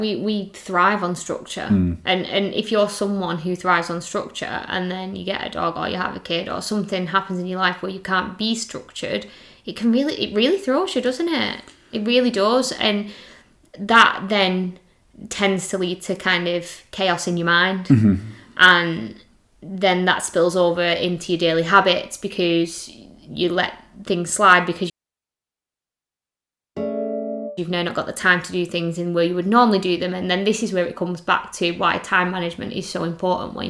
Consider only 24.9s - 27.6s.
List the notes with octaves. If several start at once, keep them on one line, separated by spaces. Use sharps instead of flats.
A3 C#4 G#4 D5